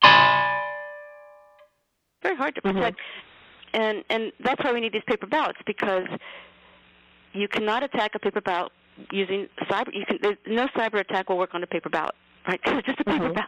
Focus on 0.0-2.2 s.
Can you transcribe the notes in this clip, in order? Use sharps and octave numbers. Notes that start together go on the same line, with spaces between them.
D5 G#5 B5 C6